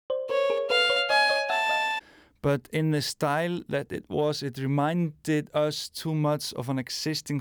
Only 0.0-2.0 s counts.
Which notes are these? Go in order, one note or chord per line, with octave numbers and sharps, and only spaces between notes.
C5 D5
A#4 C5 C#5
G#4 A#4
A4 B4 F5
B4 C#5
C#5 D#5 G#5
C#5 D#5
E5 F#5 A5
D#5 F5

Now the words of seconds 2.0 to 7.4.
But in the style that it was, it reminded us too much of an existing